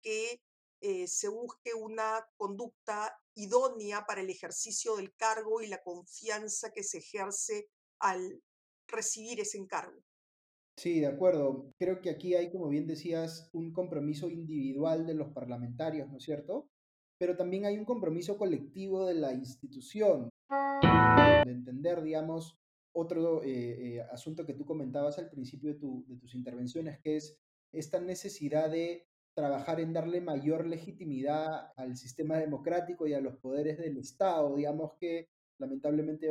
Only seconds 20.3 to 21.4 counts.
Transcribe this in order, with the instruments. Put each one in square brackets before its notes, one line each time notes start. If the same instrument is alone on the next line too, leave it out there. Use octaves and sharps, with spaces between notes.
[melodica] C#4
[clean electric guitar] E2 A2 E3 [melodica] F#4 A4 B4
[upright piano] D4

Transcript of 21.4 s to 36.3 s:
de entender, digamos, otro eh, eh, asunto que tú comentabas al principio de, de tus intervenciones, que es esta necesidad de trabajar en darle mayor legitimidad al sistema democrático y a los poderes del Estado. Digamos que lamentablemente